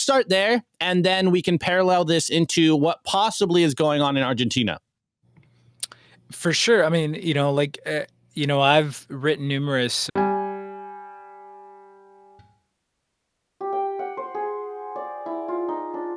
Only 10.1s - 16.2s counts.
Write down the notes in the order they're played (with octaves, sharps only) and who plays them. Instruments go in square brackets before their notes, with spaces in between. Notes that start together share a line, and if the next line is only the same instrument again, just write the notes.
[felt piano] G3 G#5
[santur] G4
G5
F#5
C5
G#4
D5
E4
F4
D#4
D4